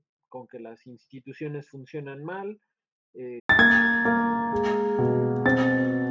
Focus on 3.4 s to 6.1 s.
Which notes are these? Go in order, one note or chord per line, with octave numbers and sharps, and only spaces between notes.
A6
A#3 G#6
A#3
G#3
B2
C4 A6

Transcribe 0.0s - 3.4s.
con que las instituciones funcionan mal